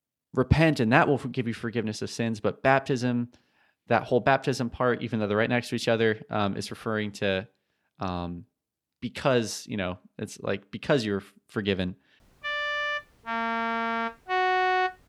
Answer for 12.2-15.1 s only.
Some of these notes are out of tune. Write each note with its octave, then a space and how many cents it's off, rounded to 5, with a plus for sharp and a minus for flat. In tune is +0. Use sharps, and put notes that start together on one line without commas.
D5 +5
A#3 -30
F#4 +0